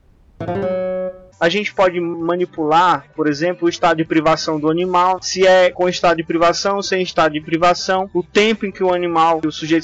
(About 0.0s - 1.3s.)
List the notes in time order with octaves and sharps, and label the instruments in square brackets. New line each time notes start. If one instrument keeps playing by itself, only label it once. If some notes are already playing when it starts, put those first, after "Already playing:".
[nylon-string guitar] E3
F3
G3
F#3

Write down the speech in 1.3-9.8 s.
A gente pode manipular, por exemplo, o estado de privação do animal, se é com estado de privação, sem estado de privação, o tempo em que o animal, o sujeito